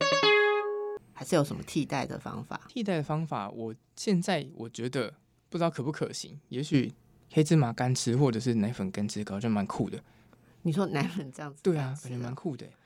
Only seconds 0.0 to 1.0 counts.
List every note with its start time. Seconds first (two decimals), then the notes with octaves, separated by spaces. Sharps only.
0.01 C#5
0.12 C#5
0.23 G#4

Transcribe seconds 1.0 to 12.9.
还是有什么替代的方法？替代的方法，我现在我觉得不知道可不可行。也许黑芝麻干吃，或者是奶粉干吃，搞就蛮酷的。你说奶粉这样子，对啊，感觉蛮酷的。